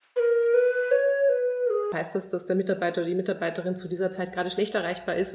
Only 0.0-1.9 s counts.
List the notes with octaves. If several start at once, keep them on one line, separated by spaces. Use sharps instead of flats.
B4
A#4
B4
C#5
B4
A#4
G#4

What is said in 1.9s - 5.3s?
Heißt das, dass der Mitarbeiter oder die Mitarbeiterin zu dieser Zeit gerade schlecht erreichbar ist,